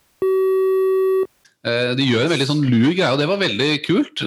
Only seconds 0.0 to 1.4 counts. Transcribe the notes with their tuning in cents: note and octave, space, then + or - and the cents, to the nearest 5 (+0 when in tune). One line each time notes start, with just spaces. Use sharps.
F#4 +45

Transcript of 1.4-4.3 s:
Eh, De gjør en veldig sånn lur greie, og det var veldig kult.